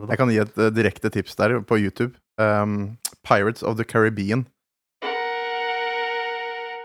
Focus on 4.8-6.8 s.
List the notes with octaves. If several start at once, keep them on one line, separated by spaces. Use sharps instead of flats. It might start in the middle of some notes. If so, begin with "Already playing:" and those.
A#4 F#5